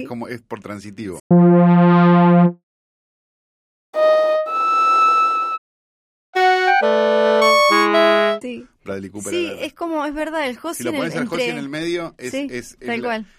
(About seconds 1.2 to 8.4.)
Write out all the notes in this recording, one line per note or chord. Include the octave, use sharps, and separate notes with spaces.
F3
D#5
E6
F#4 F#5
G5
A3 B4 D5
C#6
G#3 E4
E5